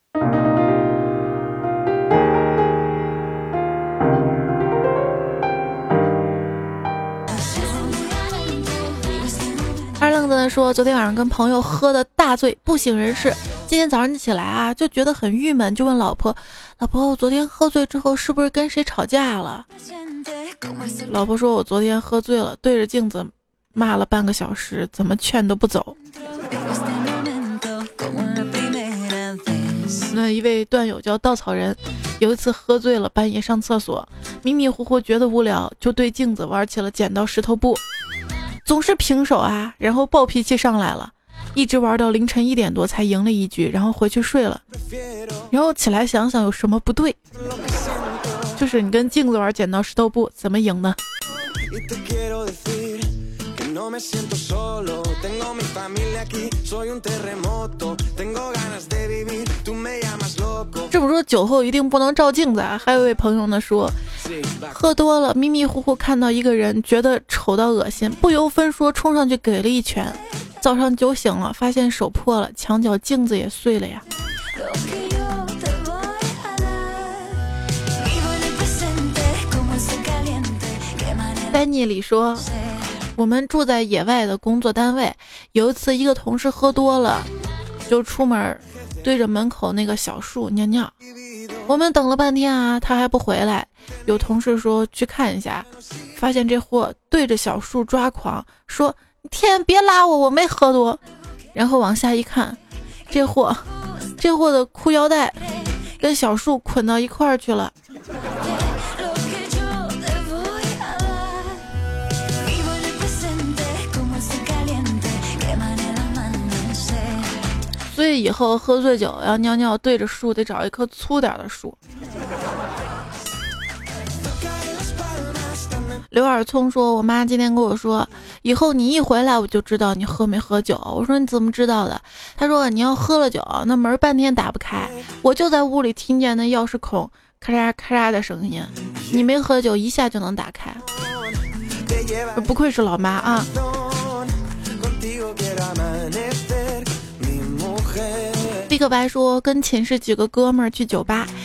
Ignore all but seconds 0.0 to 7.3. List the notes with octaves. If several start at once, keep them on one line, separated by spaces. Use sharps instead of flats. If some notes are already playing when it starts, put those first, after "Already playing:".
D#4
C2 A#2 F4
D#4
D#4
F4
G4
F4
G4
D#2 D#3 G#4
A#4
G#4
F4
C#2 C3 D#3
F4
G4
A#4
C5
C#5
G5
G2 D#3 F5
G5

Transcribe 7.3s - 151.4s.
二愣子呢说：“昨天晚上跟朋友喝的大醉，不省人事。今天早上起来啊，就觉得很郁闷，就问老婆：‘老婆，我昨天喝醉之后是不是跟谁吵架了？’老婆说：‘我昨天喝醉了，对着镜子。’”骂了半个小时，怎么劝都不走。那一位段友叫稻草人，有一次喝醉了，半夜上厕所，迷迷糊糊觉得无聊，就对镜子玩起了剪刀石头布，总是平手啊，然后暴脾气上来了，一直玩到凌晨一点多才赢了一局，然后回去睡了。然后起来想想有什么不对，就是你跟镜子玩剪刀石头布，怎么赢呢？这么说酒后一定不能照镜子啊！还有一位朋友呢说，喝多了迷迷糊糊看到一个人，觉得丑到恶心，不由分说冲上去给了一拳。早上酒醒了，发现手破了，墙角镜子也碎了呀。丹尼里说。我们住在野外的工作单位，有一次一个同事喝多了，就出门对着门口那个小树尿尿。我们等了半天啊，他还不回来。有同事说去看一下，发现这货对着小树抓狂，说：“天，别拉我，我没喝多。”然后往下一看，这货，这货的裤腰带跟小树捆到一块儿去了。所以以后喝醉酒要尿尿对着树，得找一棵粗点的树。刘尔聪说：“我妈今天跟我说，以后你一回来我就知道你喝没喝酒。”我说：“你怎么知道的？”他说：“你要喝了酒，那门半天打不开，我就在屋里听见那钥匙孔咔嚓咔嚓的声音。你没喝酒，一下就能打开。不愧是老妈啊！”小白说：“跟寝室几个哥们儿去酒吧，